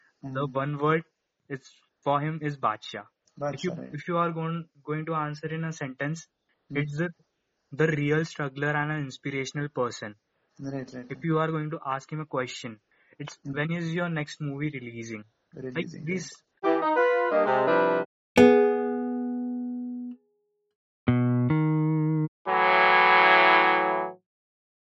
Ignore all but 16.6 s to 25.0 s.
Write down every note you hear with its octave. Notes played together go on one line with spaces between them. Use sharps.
E3 G4
D#4
F4 B4
G2 A#3 D#5
C3 G#3
C3 F3 G3 D4 E4 B4
B3 G#4
B2
D#3
A2 E3 F#3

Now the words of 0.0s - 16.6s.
The Mhm. one word is for him is Badsha. That's if you right. if you are going going to answer in a sentence, Hmm. it's the the real struggler and an inspirational person. Right. Right. If you are going to ask him a question, it's Hmm. when is your next movie releasing? Like Releasing. this,